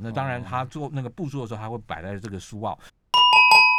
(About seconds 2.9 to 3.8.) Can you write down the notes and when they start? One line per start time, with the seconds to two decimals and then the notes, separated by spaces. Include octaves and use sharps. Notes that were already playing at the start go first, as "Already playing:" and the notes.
3.14 B5
3.33 A5
3.51 A5